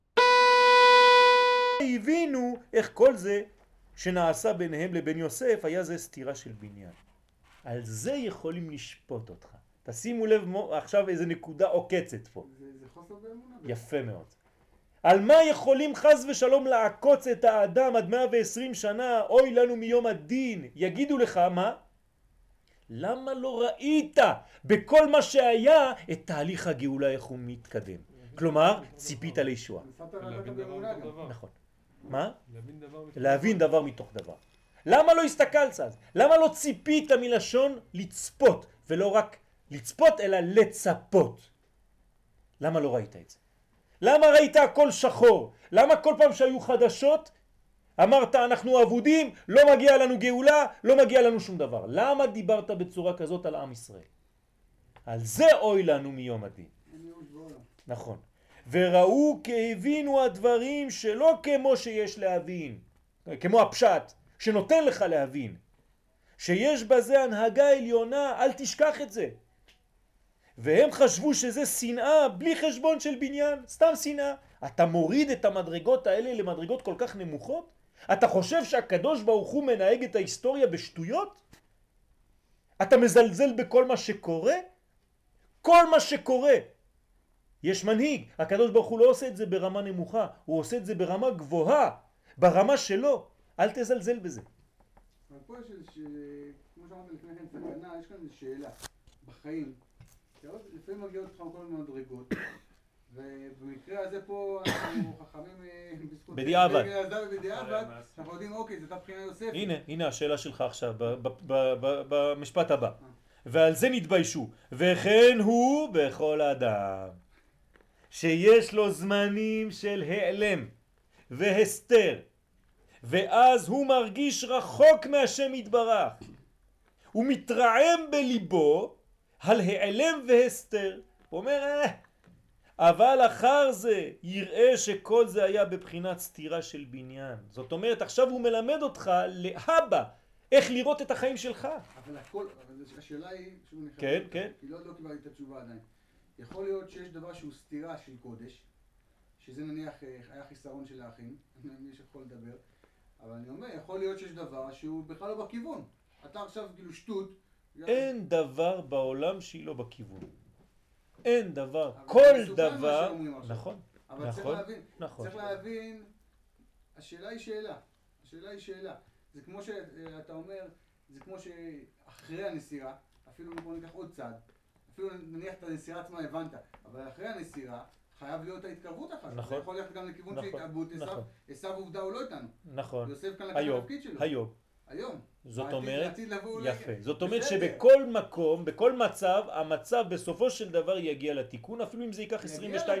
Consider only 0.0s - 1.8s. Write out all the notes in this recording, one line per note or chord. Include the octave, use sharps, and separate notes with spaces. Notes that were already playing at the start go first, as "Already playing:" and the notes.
B4